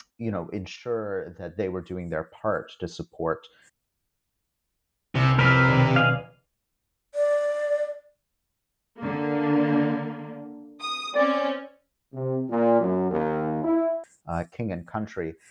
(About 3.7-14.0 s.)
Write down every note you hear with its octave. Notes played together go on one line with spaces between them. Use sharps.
C2 C3 C#7
F2 C3 A#4 B4 E6 F6
D#2 B2 D4
G#4 D#5 F5
D5
D3 A#3
D#6
C4 C#4 D5
C3
A#2
F#2
D#2
E4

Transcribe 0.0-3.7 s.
you know ensure that they were doing their part to support